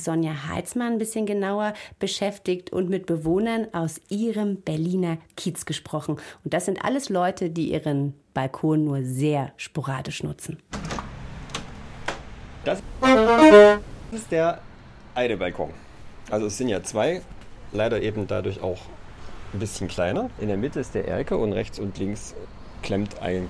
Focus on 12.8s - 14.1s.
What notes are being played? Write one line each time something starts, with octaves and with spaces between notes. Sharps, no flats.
C4
A3
A#3
D#4
G#3